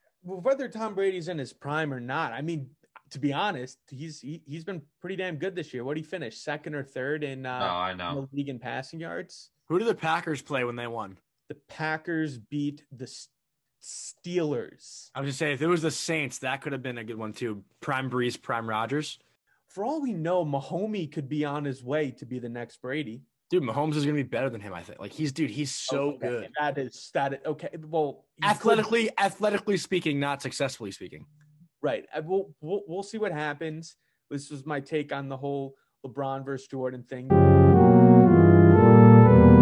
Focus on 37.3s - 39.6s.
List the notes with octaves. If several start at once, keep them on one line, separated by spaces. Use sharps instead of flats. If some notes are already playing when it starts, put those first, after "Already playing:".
Already playing: F#2 C#3 F3 G#3 G4
B2 F#3 A#3 F#4
G2 E3 G#3 F4
A#2 G3 A#3 A4
E2 B2 G3 A#3 B4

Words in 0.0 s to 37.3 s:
Well, whether Tom Brady's in his prime or not, I mean, to be honest, he's he, he's been pretty damn good this year. What did he finish second or third in, Oh, uh, I in know. the league in passing yards? Who did the Packers play when they won? The Packers beat the S- Steelers. I was just saying, if it was the Saints, that could have been a good one too. Prime Brees, Prime Rogers. For all we know, Mahomey could be on his way to be the next Brady. Dude, Mahomes is going to be better than him, I think. Like he's dude, he's so oh, Okay, good. That is that. Okay, well, he could- Athletically, athletically speaking, not successfully speaking. Right. I- We'll, we'll we'll see what happens. This was my take on the whole LeBron versus Jordan thing.